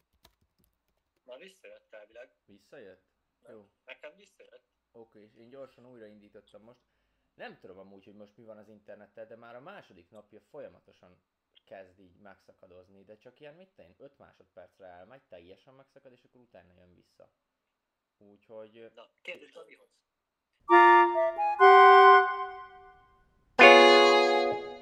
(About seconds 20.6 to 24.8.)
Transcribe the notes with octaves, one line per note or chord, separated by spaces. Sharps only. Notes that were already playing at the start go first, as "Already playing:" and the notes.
F4 A#5 D6
E5
G#5
G4 F#5 C6 F#6
B3 F4 G#4 C#5